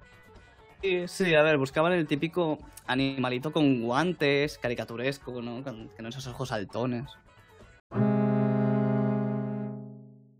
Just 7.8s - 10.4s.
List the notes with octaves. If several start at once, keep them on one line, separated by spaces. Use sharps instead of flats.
C3 G#3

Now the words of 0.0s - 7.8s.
sí, a ver, buscaban el típico animalito con guantes, caricaturesco, ¿no? Con, esos ojos saltones.